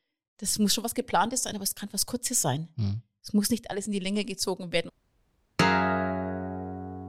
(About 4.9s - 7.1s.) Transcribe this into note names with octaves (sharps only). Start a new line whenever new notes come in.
F#2 F#3 G#4 A#4 E5 F5